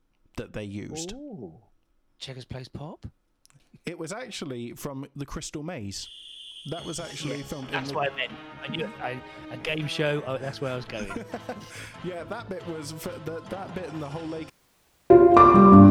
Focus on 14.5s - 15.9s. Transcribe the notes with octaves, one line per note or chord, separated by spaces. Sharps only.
F4
D6
G3
G2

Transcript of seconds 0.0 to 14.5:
that they used. Checkers Place Pop. It was actually from the Crystal Maze. That was actually filmed. That's in the, what I meant. I knew I, a game show. Oh, that's where I was going. Yeah, that bit was for the, that bit and the whole lake